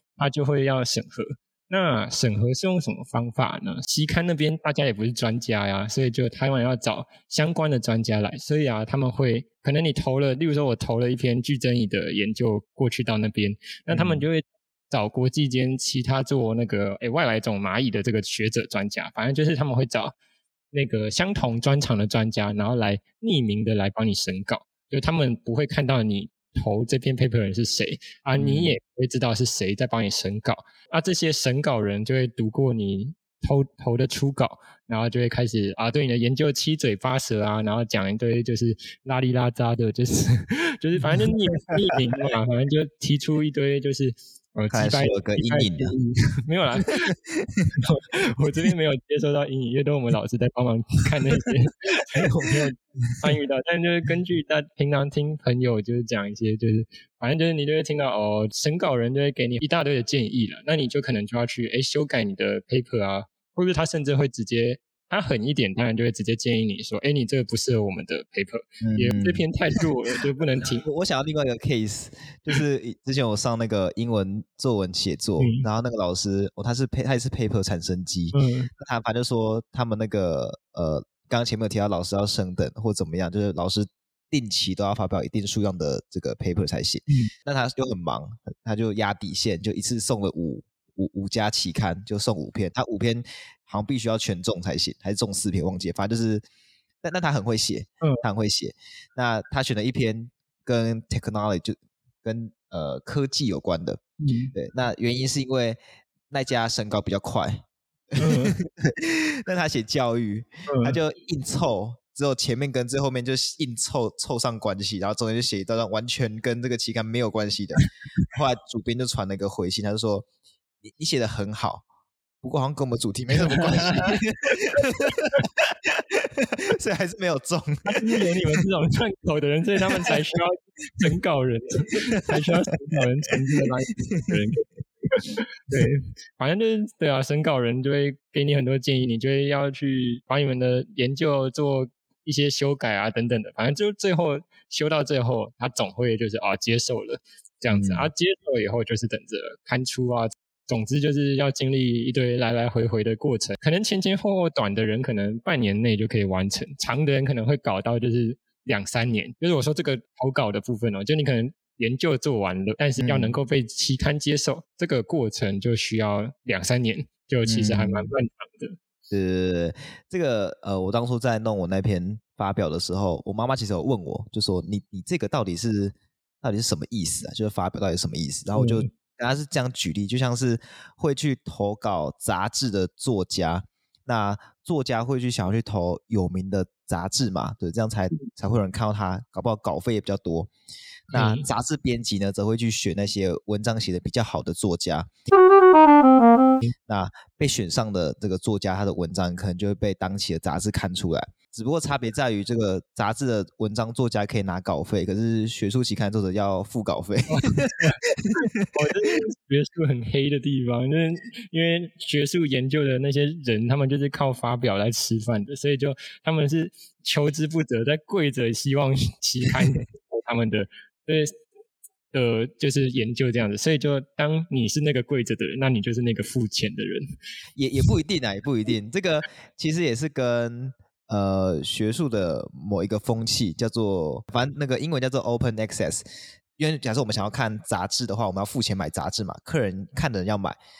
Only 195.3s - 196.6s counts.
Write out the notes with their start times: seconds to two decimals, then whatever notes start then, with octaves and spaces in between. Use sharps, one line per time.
195.32 G4
195.36 F#4
195.49 G4
195.60 F#4
195.74 D#4
195.86 D4
196.03 C4
196.20 A#3
196.37 C4